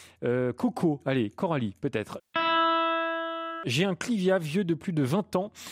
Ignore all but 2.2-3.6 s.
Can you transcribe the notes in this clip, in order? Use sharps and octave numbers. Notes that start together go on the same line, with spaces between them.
E4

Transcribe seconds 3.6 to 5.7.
J'ai un clivia vieux de plus de 20 ans,